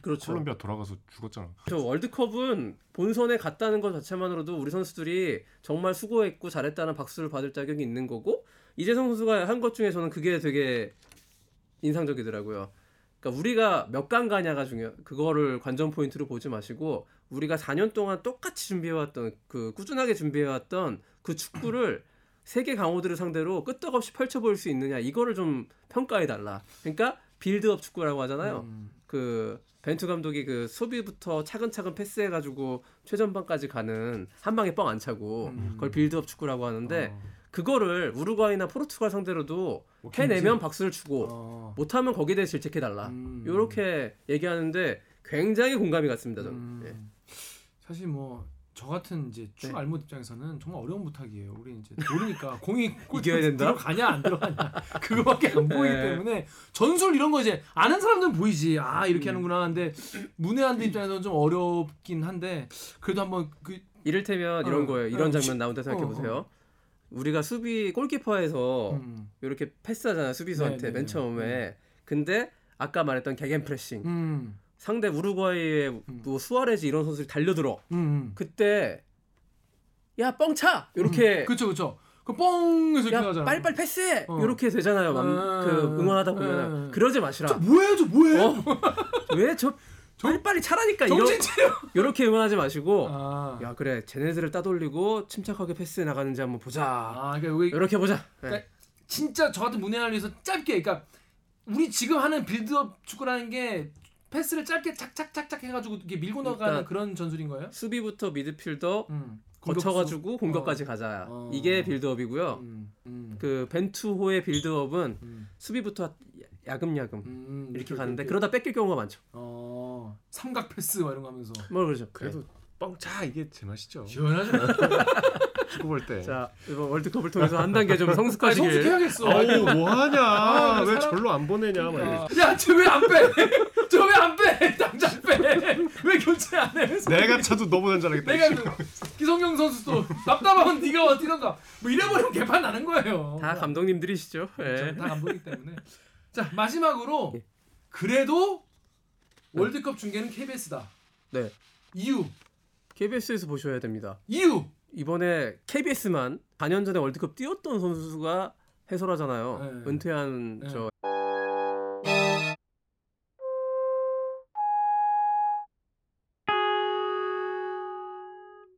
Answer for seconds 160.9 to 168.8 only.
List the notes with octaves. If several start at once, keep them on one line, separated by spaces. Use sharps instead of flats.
G2 G#5
D#3 G3 E5 A5 D#6
C5
G#5
F#4 G#4